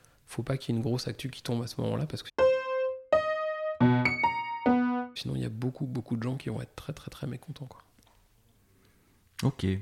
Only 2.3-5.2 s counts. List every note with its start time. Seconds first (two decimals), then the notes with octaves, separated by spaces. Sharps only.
2.38 C5
3.13 D#5
3.81 B2
4.05 C#7
4.23 A#5
4.66 B3